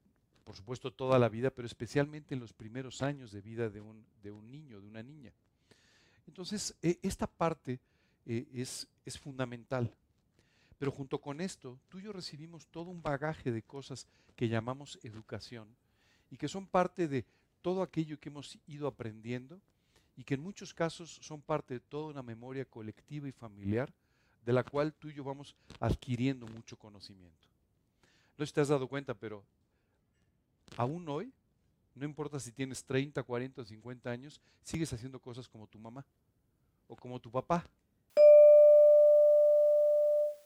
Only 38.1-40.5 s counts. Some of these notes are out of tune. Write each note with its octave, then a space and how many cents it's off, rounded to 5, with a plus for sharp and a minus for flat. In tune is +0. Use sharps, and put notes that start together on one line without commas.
D5 +20